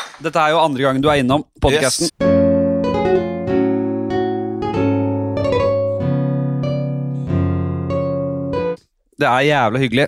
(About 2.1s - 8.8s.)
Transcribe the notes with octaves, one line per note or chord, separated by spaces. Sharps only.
F#2 F3 A3 C#4 C#5
B4
G#4
F#4
F4
A2 F#3 C#4 F#4
F#4
G#4
G#2 F#3 C#4 A4
D5
C#5
B4
C#5
C#3 F3 B3
D5
F#2 C#3 F3
C#5
D3 F3 B4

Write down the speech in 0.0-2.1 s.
dette er jo andre gangen du er innom podkasten.